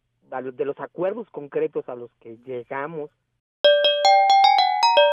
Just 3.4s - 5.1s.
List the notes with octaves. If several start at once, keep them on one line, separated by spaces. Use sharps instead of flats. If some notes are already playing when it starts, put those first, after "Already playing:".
D5
D5
G5
G5
G#5
F#5
A#5
D5